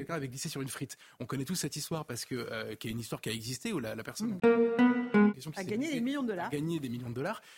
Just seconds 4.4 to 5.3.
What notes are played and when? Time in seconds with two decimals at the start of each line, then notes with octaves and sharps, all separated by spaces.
4.44 A#3
4.79 B3
5.14 G#3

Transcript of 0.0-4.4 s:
quelqu'un avait glissé sur une frite. On connaît tous cette histoire parce que euh, qui est une histoire qui a existé où la, personne en mmh.